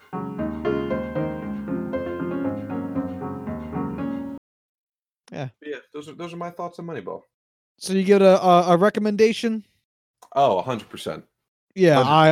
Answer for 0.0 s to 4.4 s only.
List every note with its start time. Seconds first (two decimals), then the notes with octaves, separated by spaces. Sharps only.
0.13 C#3 F#3
0.38 D#2 D#4
0.65 C#3 G#3 F4
0.90 D#2 C5
1.15 D#3 A#3 C5
1.42 C#2
1.68 C3 F3
1.92 F2 C5
2.06 F4
2.19 C3 F3
2.31 C#4
2.44 G#2 C4
2.70 F#3 A#3 C#4
2.95 F#2 C4
3.21 C#3 F#3
3.47 D#2
3.73 C#3 F#3 A#3
3.98 A#2 C#4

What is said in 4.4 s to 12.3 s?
Yeah, those are those are my thoughts on Moneyball. so you get a a, a recommendation? Oh, 100%. Yeah, Hundred I